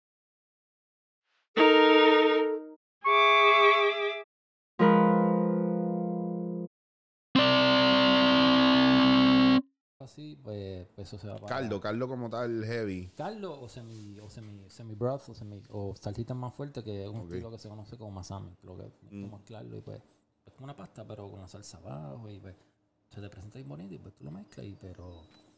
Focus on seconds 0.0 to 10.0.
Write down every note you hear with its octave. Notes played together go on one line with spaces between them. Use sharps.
D#4 A4 A#4
G#4 E5 C#6 D6
F3 G#3 A#4 B4
C4 D5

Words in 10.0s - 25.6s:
así, pues, pues eso se va para Caldo, caldo como tal, heavy. caldo o semi o semi semi broth o semi o salsita más fuerte que es un Ok. estilo que se conoce como masami creo que como mezclarlo y pues es como una pasta pero con la salsa abajo y pues se te presenta bien bonito y pues tú lo mezclas y pero